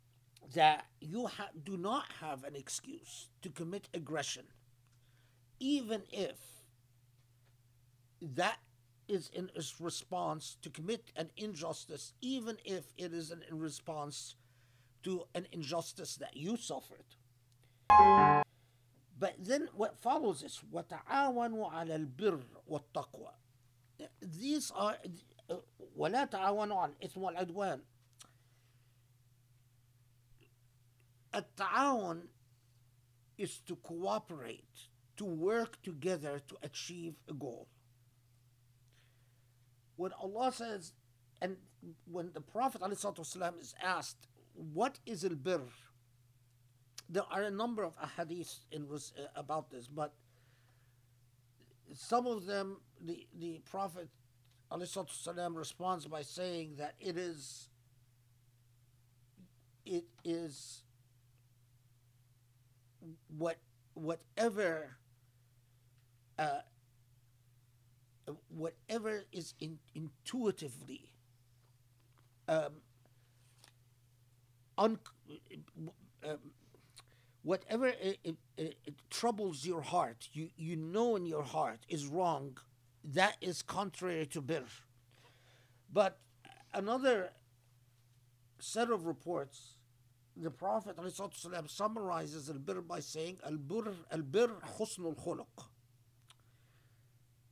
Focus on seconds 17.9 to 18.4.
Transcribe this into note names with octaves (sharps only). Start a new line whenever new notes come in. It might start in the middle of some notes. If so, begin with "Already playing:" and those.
Already playing: G#5 C6
G3
D3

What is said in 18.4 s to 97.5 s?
But then what follows is وَتَعَاوَنُوا عَلَى الْبِرِّ وَالتَّقْوَى These are ولا تعاونوا على الإثم والعدوان Ta'awun is to cooperate, to work together to achieve a goal. When Allah says, and when the Prophet ﷺ is asked, what is al-birr? There are a number of ahadiths in, uh, about this, but some of them, the, the Prophet ﷺ responds by saying that it is, it is what whatever uh, whatever is in, intuitively um, un, um, whatever it, it, it troubles your heart you, you know in your heart is wrong that is contrary to bir. But another set of reports the Prophet ﷺ summarizes al-bir by saying al-bir al-bir husnul khuluq.